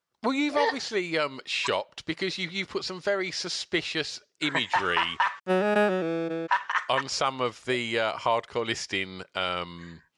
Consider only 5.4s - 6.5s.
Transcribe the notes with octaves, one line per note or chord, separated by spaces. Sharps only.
F#3
G#3
G#3
F#3
E3
E3